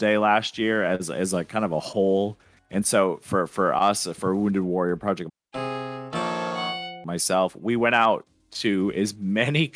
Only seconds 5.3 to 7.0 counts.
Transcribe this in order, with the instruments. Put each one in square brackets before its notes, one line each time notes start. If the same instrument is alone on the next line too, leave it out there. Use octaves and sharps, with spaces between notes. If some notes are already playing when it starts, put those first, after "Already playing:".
[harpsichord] C3 [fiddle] G#4
[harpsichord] A#1 A#2 D5 [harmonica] D#3 C#5 [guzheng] F3 [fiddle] A4
[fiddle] F#5